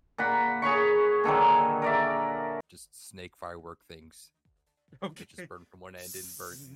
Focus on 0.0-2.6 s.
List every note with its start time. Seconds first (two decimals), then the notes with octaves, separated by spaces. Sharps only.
0.18 A#2 F#5 B5
0.62 G#4 C#5 B5 C#6
1.24 A#2 D3 D#3 F#3
1.82 A#4 D5 E5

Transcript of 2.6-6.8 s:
Just snake firework things. Okay. That just burn from one end and burn.